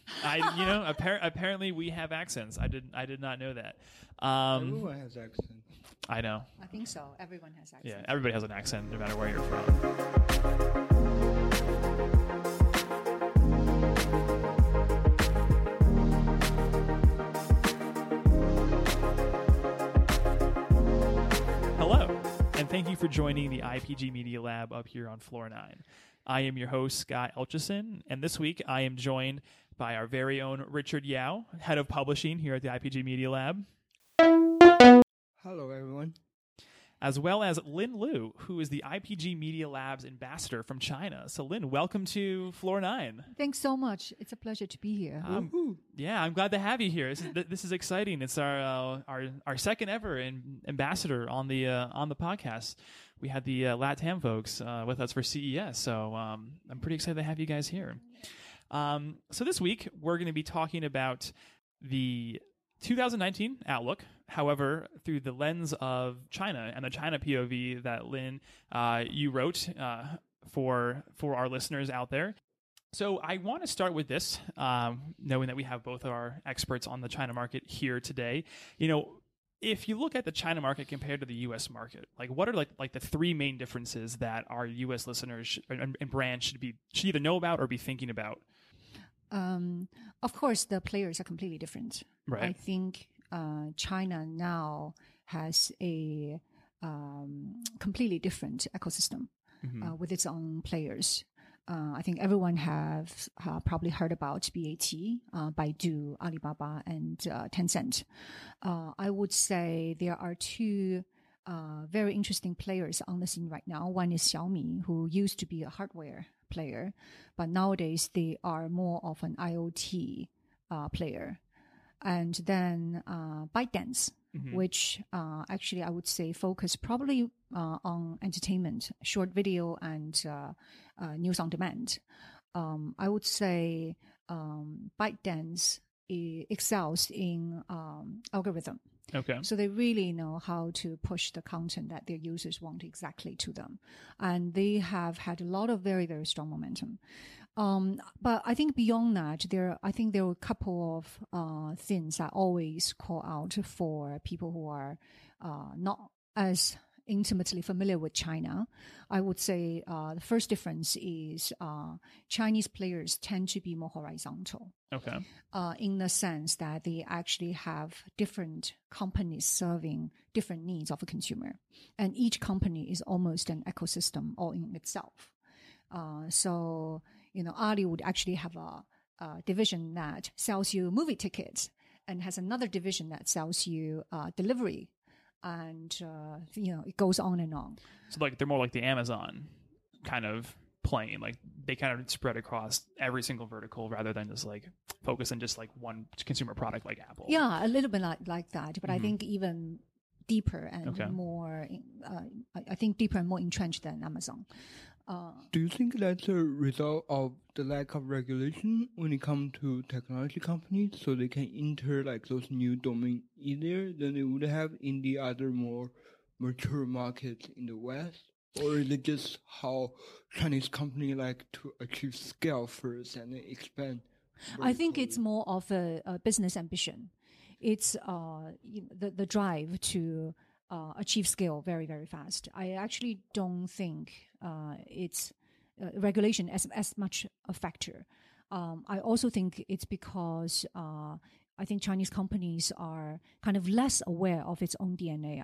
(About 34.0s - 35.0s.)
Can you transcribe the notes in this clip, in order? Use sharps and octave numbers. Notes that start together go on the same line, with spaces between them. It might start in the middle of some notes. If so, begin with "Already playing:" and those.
E4
F4
B3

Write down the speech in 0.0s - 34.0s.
I, you know, appar- apparently we have accents. I did, I did not know that. Um, Everyone has accent. I know. I think so. Everyone has accent. Yeah, everybody has an accent, no matter where you're from. Thank you for joining the IPG Media Lab up here on floor nine. I am your host, Scott Elchison, and this week I am joined by our very own Richard Yao, head of publishing here at the IPG Media Lab